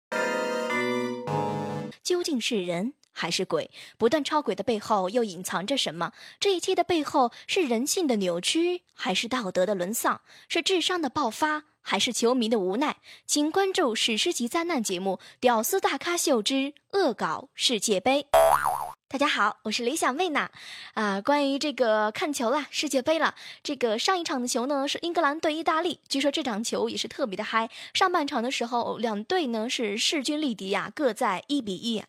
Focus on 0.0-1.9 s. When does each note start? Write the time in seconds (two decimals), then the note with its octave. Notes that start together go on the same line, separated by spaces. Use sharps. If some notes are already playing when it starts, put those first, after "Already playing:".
0.12 G#1 G3 A#3 F4 B4 C5 D#5 F6
0.70 B2 D4 B5 D6
1.27 G#2 D3 G#3